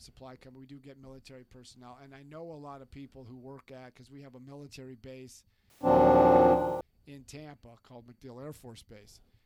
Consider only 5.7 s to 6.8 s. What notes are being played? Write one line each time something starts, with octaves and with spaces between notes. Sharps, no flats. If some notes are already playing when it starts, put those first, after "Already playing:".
D#2 A#2 F3 F#3 C4 D4